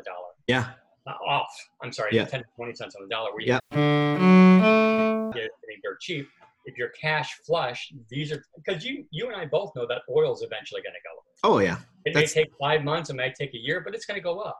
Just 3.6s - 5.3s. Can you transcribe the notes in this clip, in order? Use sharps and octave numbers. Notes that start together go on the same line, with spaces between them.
D3
F#3
A3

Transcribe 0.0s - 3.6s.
dollar. Yeah. Off, I'm sorry, Yeah. 10 to 20 cents on the dollar where you Yeah.